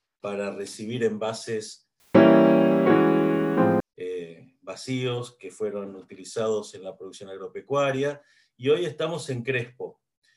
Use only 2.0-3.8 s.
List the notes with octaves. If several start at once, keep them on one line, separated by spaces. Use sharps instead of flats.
E3 G3 A#3 C#4 E4
E3 G#3 C#4 F#4
A2 F3 G#3 C4 F4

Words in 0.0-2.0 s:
para recibir envases